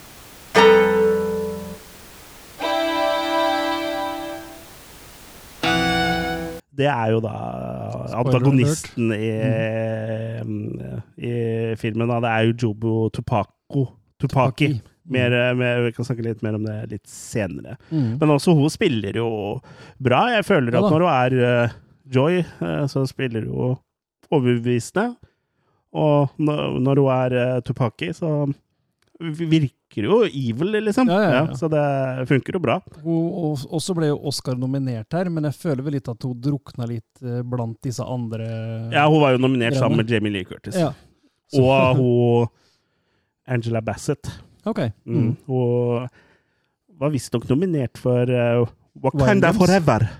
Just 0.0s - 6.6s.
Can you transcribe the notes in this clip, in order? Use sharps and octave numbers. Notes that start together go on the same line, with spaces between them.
F2 G3 A4 B4 A#5
D4 E4 G5
B1 F2 E3 F#5 G5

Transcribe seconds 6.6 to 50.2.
Det er jo da antagonisten i, mm, i filmen. da. Det er jo Jobo Tupako. Tupaki. Mer, eh, mer, vi kan snakke litt mer om det litt senere. Mm. Men også hun spiller jo bra. Jeg føler at ja, når hun er Joy, så spiller hun overbevisende. Og når, hun er eh, Tupaki, så virker jo evil, liksom. Ja, ja, ja. så det funker jo bra. Hun og- også ble jo Oscar nominert her, men jeg føler vel litt at hun drukna litt eh, blant disse andre Ja, hun var jo nominert sammen med Jamie Lee Curtis. Ja. Og hun Angela Bassett. Ok. Mm. Hun var visstnok nominert for uh, Wakanda of Forever.